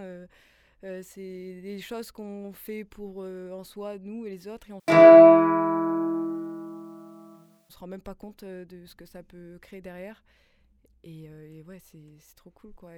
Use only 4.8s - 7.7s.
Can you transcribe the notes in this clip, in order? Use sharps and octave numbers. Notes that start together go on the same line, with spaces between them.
E3 G#3 E4